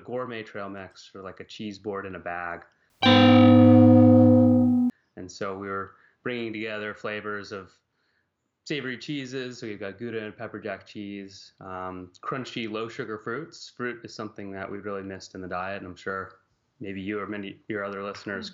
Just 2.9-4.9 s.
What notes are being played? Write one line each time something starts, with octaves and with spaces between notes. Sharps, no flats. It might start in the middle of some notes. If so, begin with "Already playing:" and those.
G#2 B3 G5